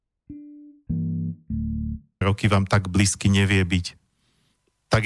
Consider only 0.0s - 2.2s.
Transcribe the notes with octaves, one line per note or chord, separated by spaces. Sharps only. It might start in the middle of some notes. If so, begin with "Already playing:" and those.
D4
G2 E3 A#3
D1 A3